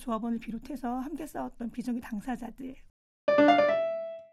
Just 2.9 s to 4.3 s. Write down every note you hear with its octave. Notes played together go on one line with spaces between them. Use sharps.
D5
D4
F5
D5
E5